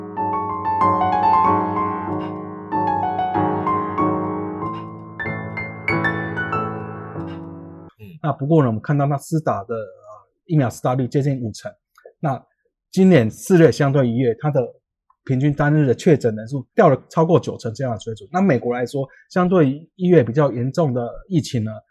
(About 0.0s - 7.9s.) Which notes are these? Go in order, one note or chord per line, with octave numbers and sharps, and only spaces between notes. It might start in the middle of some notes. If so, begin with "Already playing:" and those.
Already playing: G#2 F#3
G#2 F#3 A5
C#6
C6
A5
G#2 F#3 C6
F#5
G#5
A5
C6
G#2 F#3 C#6
C6
G#2 D#3 F#3
G#2 D#3 F#3 A5
G#5
F#5
F#5
G#2 D#3 F#3 G#5
C6
G#2 D#3 F#3 C#6
A2 E3 C6
A6
A2 E3 C7
C7
A2 E3 C#7
A6
F#6
A2 E3 E6
F#2 E3